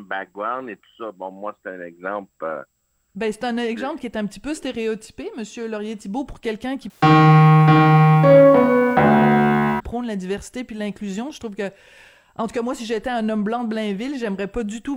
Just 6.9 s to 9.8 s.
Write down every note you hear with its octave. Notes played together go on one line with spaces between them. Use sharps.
D#3
D#3
C#4
B3
D2